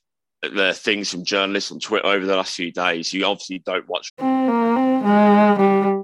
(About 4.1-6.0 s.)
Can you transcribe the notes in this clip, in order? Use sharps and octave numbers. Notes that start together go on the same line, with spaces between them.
C4
A#3
C4
G#3
G3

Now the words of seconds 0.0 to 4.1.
uh, the things from journalists on Twitter over the last few days. You obviously don't watch